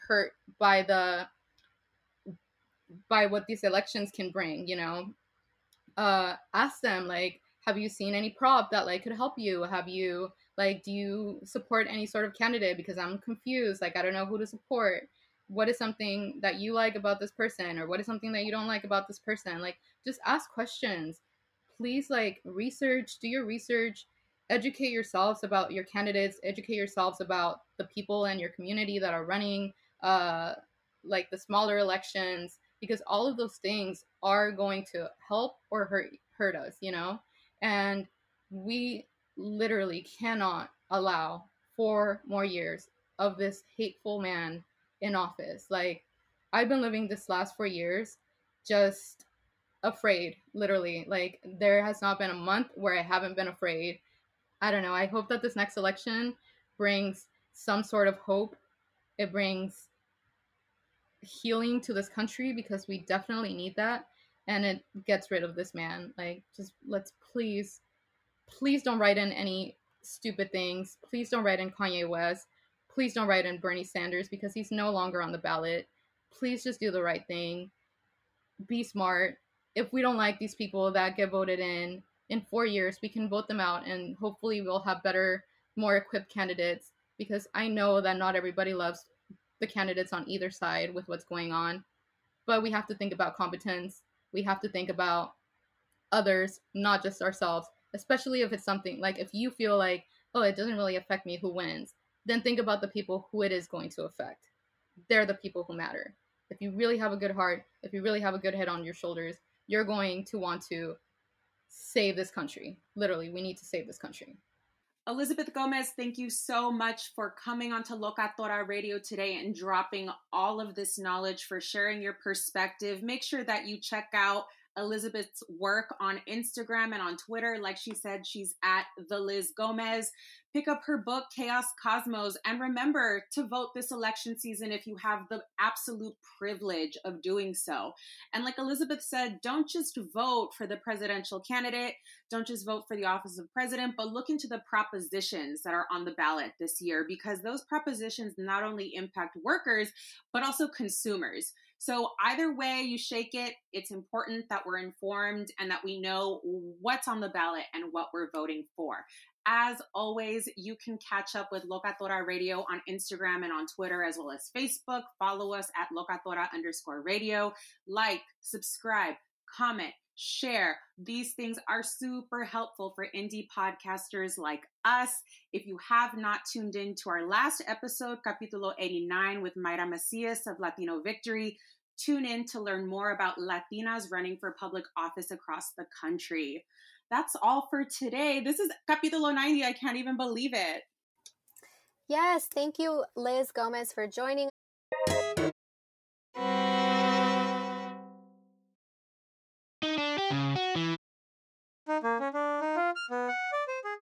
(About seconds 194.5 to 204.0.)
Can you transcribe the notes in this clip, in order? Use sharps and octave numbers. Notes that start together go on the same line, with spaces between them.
C5 D#5 A#5
G#4 E5
D#3 E4 F4 A4 C#5 F#5
G3 C4 F#4 B4
D#4
D4
G4
C#3
F#4
E3
D#4
A#3
C#4
D4
D#4
F4
F6
B3
F#5
D5
C5
G#4